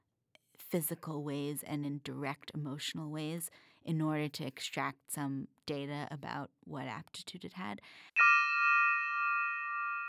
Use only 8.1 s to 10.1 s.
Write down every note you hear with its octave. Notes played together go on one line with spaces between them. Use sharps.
D6 F6 A#6 D#7 E7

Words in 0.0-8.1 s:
physical ways and in direct emotional ways in order to extract some data about what aptitude it had.